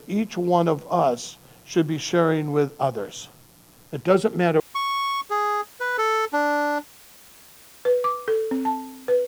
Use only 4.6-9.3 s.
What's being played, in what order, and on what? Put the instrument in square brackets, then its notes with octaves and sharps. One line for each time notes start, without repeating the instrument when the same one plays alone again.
[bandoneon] C#6
G#4
B4
A4
D4
[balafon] B4
D6
A4
C4
A5
B4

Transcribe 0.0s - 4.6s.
each one of us should be sharing with others. It doesn't matter